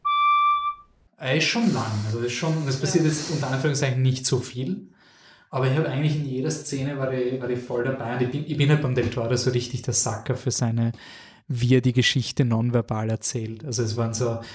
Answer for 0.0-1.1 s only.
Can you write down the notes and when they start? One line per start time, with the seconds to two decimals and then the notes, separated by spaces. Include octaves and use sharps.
0.05 D6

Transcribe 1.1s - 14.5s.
Er ist schon lang, also das ist schon, es passiert jetzt unter Anführungszeichen nicht so viel. Aber ich habe eigentlich in jeder Szene war ich, war ich voll dabei und ich bin, ich bin halt beim Del Toro so richtig der Sacker für seine, wie er die Geschichte nonverbal erzählt. Also es waren so,